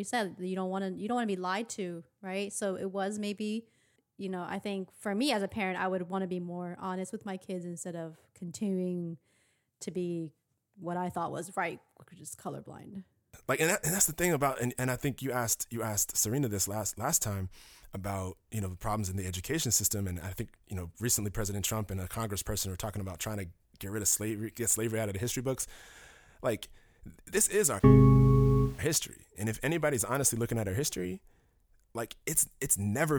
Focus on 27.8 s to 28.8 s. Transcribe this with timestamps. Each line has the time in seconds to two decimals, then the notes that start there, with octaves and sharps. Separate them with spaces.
27.83 G#1 C3 G#3 G#4 C#6